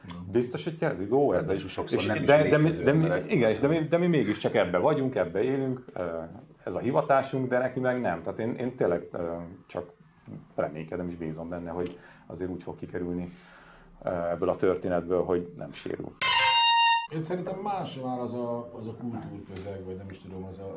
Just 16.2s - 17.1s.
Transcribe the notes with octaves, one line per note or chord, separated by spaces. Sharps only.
C5
B5
A#5
C5
A#5